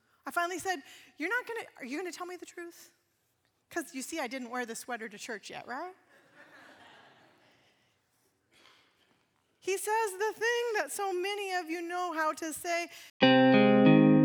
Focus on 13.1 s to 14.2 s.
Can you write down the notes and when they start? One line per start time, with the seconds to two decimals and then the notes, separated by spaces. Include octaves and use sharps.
13.22 C3 C4
13.54 G#3
13.86 D#3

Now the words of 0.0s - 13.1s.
I finally said, You're not gonna, are you gonna tell me the truth? Because you see, I didn't wear the sweater to church yet, right? He says the thing that so many of you know how to say.